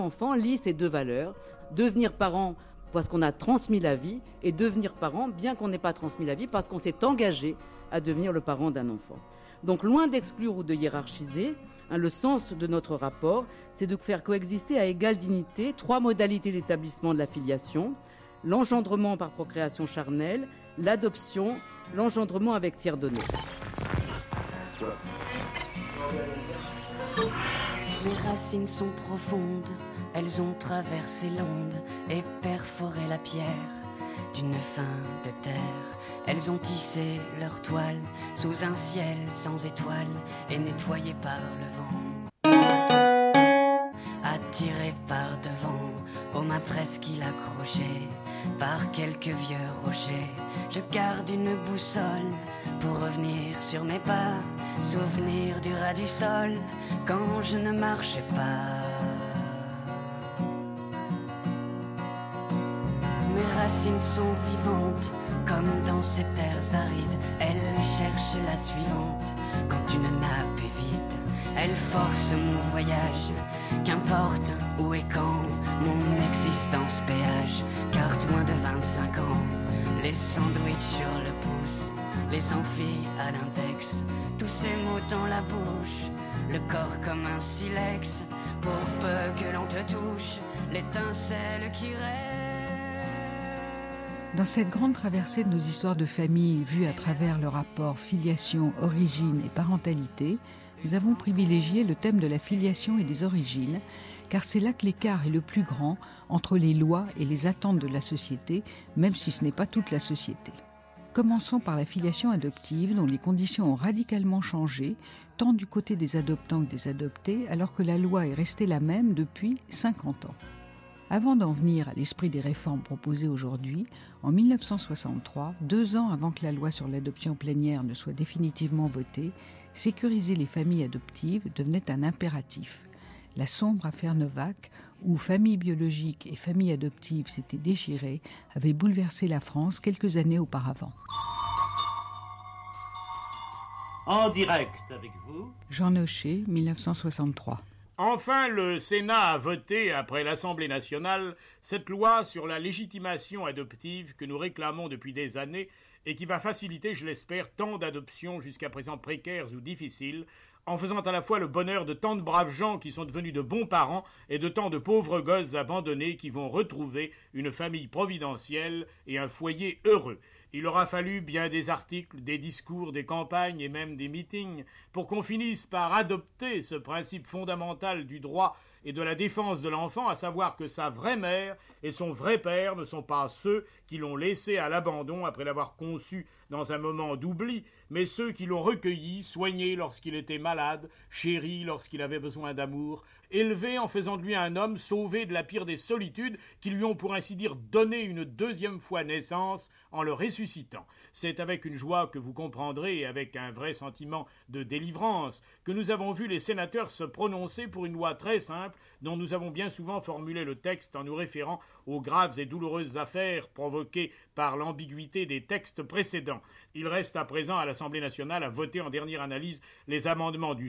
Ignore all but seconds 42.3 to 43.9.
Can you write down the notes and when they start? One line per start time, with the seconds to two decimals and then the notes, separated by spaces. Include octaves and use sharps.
42.44 D#4
42.52 C#4
42.62 B3
42.69 C#4
42.90 B3
43.34 C#4